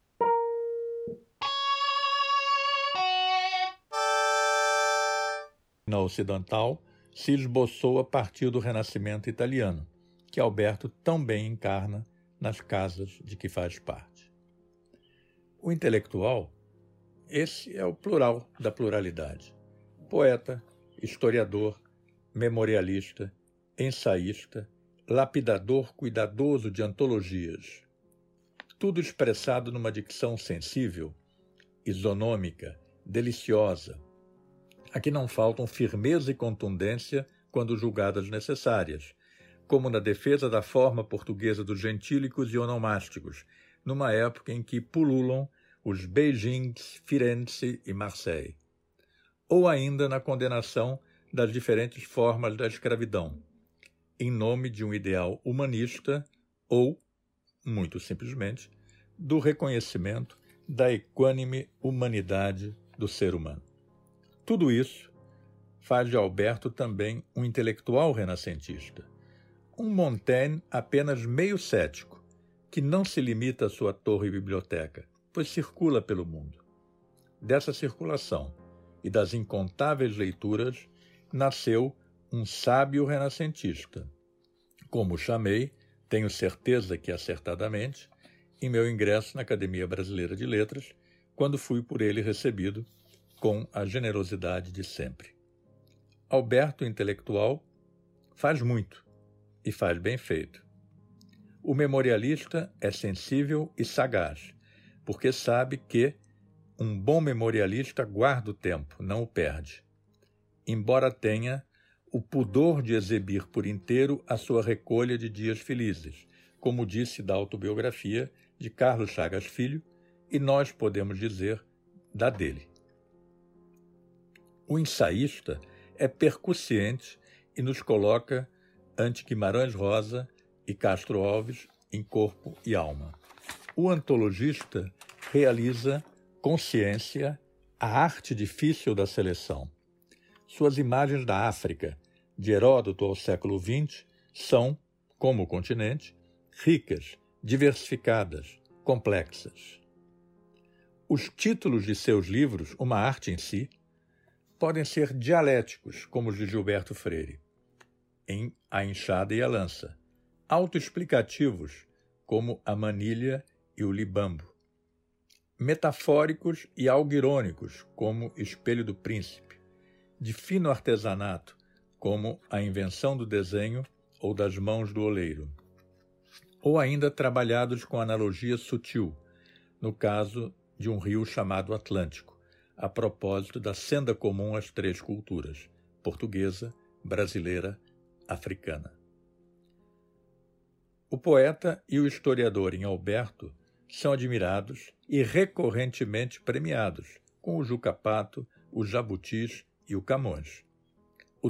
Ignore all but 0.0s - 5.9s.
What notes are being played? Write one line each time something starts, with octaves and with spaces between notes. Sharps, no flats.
A#4
C#5
F#4
A4 D5 G5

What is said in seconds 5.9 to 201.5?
na ocidental se esboçou a partir do Renascimento italiano, que Alberto também encarna nas casas de que faz parte. O intelectual, esse é o plural da pluralidade. Poeta, historiador, memorialista, ensaísta, lapidador cuidadoso de antologias. Tudo expressado numa dicção sensível, isonômica, deliciosa. Aqui não faltam firmeza e contundência quando julgadas necessárias, como na defesa da forma portuguesa dos gentílicos e onomásticos, numa época em que pululam os Beijings, Firenze e Marseille. Ou ainda na condenação das diferentes formas da escravidão, em nome de um ideal humanista ou, muito simplesmente, do reconhecimento da equânime humanidade do ser humano. Tudo isso faz de Alberto também um intelectual renascentista, um Montaigne apenas meio cético, que não se limita à sua torre biblioteca, pois circula pelo mundo. Dessa circulação e das incontáveis leituras nasceu um sábio renascentista. Como o chamei, tenho certeza que acertadamente, em meu ingresso na Academia Brasileira de Letras, quando fui por ele recebido com a generosidade de sempre. Alberto, intelectual, faz muito, e faz bem feito. O memorialista é sensível e sagaz, porque sabe que um bom memorialista guarda o tempo, não o perde. Embora tenha o pudor de exibir por inteiro a sua recolha de dias felizes, como disse da autobiografia de Carlos Chagas Filho, e nós podemos dizer da dele. O ensaísta é percussiente e nos coloca ante Guimarães Rosa e Castro Alves em corpo e alma. O antologista realiza consciência a arte difícil da seleção. Suas imagens da África, de Heródoto ao século XX, são, como o continente, ricas, diversificadas, complexas. Os títulos de seus livros, uma arte em si, podem ser dialéticos, como os de Gilberto Freire em A Enxada e a Lança, autoexplicativos, como a manilha e o libambo, metafóricos e algo irônicos, como Espelho do Príncipe, de fino artesanato, como a invenção do desenho ou das mãos do oleiro, ou ainda trabalhados com analogia sutil, no caso de um rio chamado Atlântico, a propósito da senda comum às três culturas, portuguesa, brasileira africana. O poeta e o historiador em Alberto são admirados e recorrentemente premiados, com o Jucapato, o Jabutis e o Camões. O